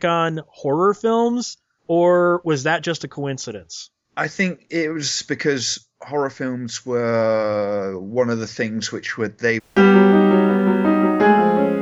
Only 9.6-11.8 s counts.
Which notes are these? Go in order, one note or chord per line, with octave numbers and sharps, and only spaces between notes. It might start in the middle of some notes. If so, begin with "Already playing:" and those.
G3 B3 G4
F#3
D#4
F#3
B3
F#3
D#4
F#3
G#3 A3 G#4
F3
C#4